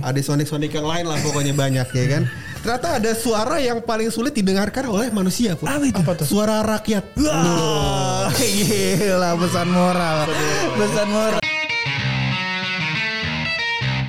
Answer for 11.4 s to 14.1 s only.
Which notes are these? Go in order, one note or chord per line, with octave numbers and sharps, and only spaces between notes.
D#4
A#4
C#3
C2
F#3
F#3
D#3
A3
D#2
E5
A#4
C2